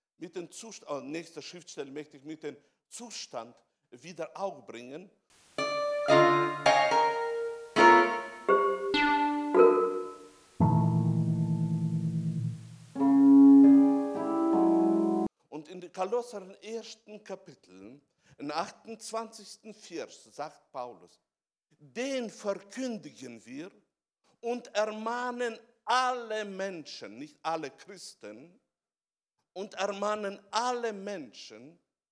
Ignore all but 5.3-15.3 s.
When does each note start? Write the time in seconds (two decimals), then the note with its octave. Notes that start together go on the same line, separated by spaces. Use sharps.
5.58 D5
6.08 D3 F4 D#5 F5
6.66 C#5 D#5 F5 G5 G#5
6.91 A#4
7.76 A3 B3 F4 A#4 C#5
8.49 G4 C5
8.94 D4
9.55 F#4 A4 A#4
10.60 A#2 D#3 E3 A3
12.95 C#3 C#4
13.63 G#4 D5 G5
14.15 E4 G4
14.52 F#3 G#3